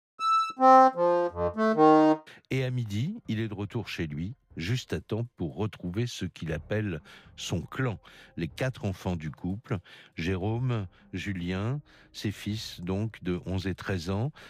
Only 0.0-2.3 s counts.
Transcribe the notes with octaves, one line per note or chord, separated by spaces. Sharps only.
E6
C4
F3
F2
A3
D#3